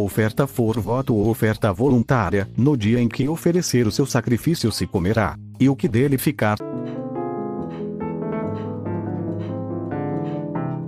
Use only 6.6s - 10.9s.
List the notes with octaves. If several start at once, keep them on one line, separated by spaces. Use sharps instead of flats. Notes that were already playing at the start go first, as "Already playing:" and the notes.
Already playing: D3 E4
B2
C4
F4 G#4
G#3
E2
G#3
E2 A4
D3 A3
A3
G#2 A3
B3
G#2 F3
E3
D3 F3
E3
G#2
C4
E3 F4
D3 G#3
E3
D4
C3 E3